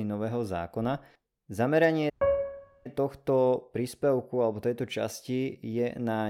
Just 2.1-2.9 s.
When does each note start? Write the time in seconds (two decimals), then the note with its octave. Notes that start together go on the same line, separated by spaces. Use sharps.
2.21 C#5